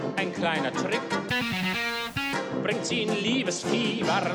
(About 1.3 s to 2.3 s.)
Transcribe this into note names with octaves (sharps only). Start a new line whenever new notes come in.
B3
A#3
F#3
F#3
A#3
C#4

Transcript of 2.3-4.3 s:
bringt sie in Liebesfieber.